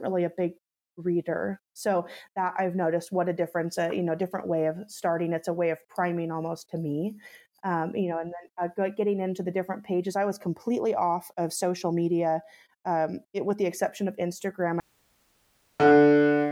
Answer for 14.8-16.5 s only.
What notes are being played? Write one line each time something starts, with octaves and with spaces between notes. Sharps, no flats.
D3